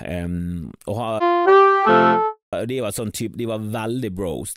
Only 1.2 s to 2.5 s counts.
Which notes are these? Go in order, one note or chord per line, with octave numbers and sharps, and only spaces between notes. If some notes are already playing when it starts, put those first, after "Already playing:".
Already playing: F4
G4
C3 F3 A3 A4